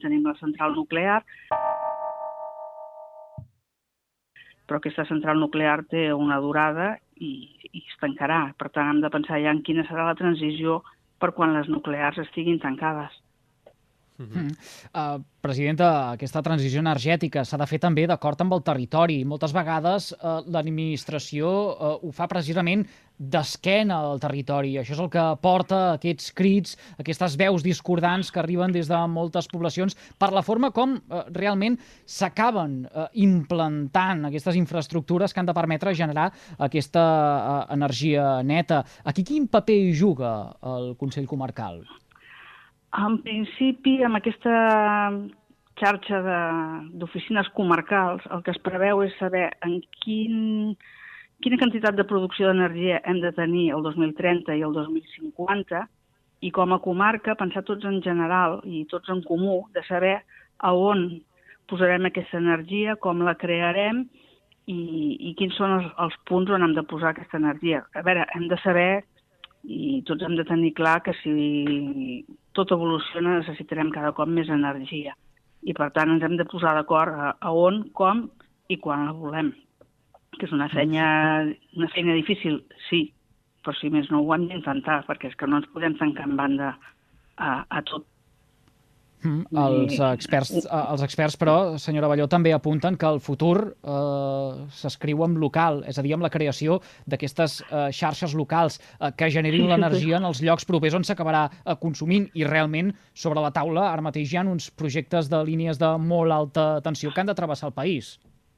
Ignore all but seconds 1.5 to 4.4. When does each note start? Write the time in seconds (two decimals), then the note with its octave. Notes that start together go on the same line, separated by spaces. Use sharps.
1.51 D#5 E5 G5 A5 A#5 D6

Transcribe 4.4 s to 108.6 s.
però aquesta central nuclear té una durada i, i es tancarà. Per tant, hem de pensar ja en quina serà la transició per quan les nuclears estiguin tancades. Mm -hmm. uh, presidenta, aquesta transició energètica s'ha de fer també d'acord amb el territori. Moltes vegades uh, l'administració uh, ho fa precisament d'esquena al territori. Això és el que porta aquests crits, aquestes veus discordants que arriben des de moltes poblacions per la forma com uh, realment s'acaben uh, implantant aquestes infraestructures que han de permetre generar aquesta uh, energia neta. Aquí quin paper juga el Consell Comarcal? En principi, amb aquesta xarxa d'oficines comarcals, el que es preveu és saber en quin, quina quantitat de producció d'energia hem de tenir el 2030 i el 2050 i com a comarca pensar tots en general i tots en comú de saber a on posarem aquesta energia, com la crearem i, i quins són els, els punts on hem de posar aquesta energia. A veure, hem de saber i tots hem de tenir clar que si tot evoluciona necessitarem cada cop més energia. I per tant ens hem de posar d'acord a, a on, com i quan la volem. Que és una feina, una feina difícil, sí, però si més no ho hem d'intentar, perquè és que no ens podem tancar en banda a, a tot Mm, els, experts, eh, els experts, però, senyora Balló, també apunten que el futur eh, s'escriu amb local, és a dir, amb la creació d'aquestes eh, xarxes locals eh, que generin l'energia en els llocs propers on s'acabarà eh, consumint i realment sobre la taula ara mateix hi ha uns projectes de línies de molt alta tensió que han de travessar el país.